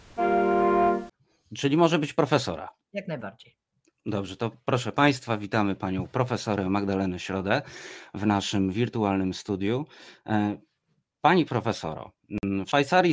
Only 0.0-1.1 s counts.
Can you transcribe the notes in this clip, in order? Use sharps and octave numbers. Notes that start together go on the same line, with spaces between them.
G3 A#3 F4